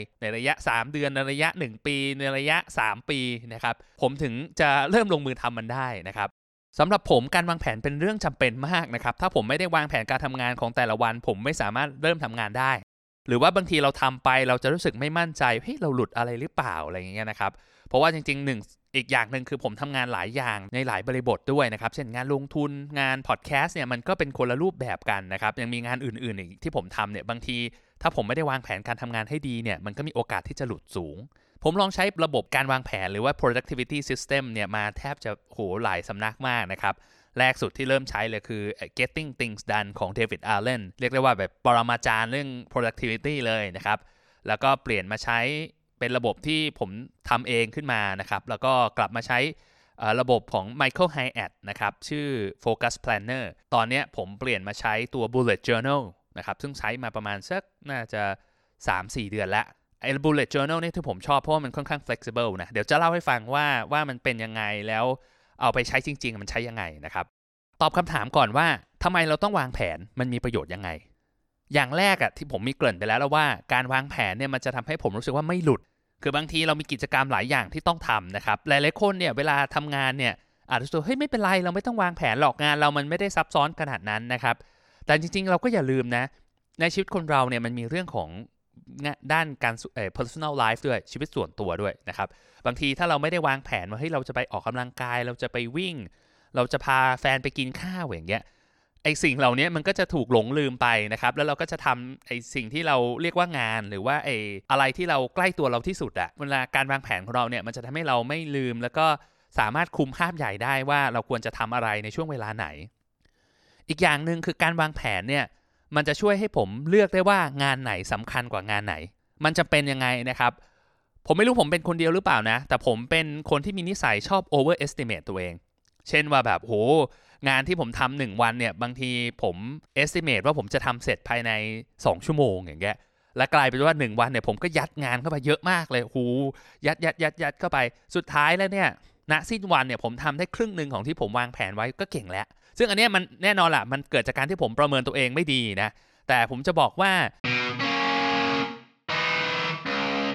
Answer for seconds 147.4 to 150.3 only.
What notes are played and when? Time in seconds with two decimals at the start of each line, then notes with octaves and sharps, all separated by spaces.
147.45 B2
147.80 A#3 C#4
149.09 E3 D#4
149.86 C#2